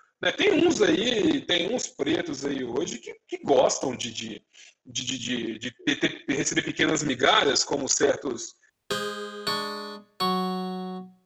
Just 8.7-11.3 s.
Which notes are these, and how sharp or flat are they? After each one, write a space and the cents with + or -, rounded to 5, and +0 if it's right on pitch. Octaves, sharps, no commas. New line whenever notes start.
G#3 +0 G#4 -25 C5 -5
G#3 +0 D4 +0 C#6 +5
F#3 +0 C#6 +0